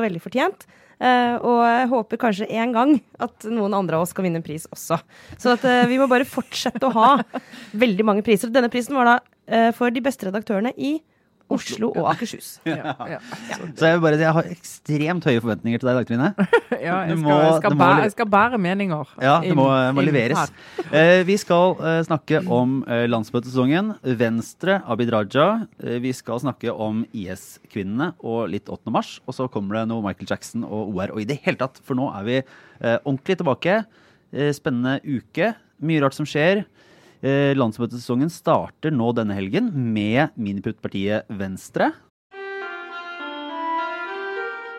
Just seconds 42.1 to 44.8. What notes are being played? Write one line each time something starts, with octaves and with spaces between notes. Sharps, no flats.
G4
F4
F4
D4
E4
F4
G4
A#4